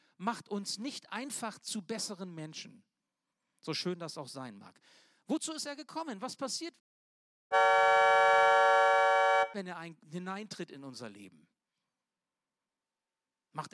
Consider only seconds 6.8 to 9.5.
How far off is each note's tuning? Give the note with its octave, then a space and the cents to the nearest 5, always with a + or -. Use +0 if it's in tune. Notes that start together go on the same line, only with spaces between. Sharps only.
A#4 -30 C#5 +40 G5 -45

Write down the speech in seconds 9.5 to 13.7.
wenn er hineintritt in unser Leben? Macht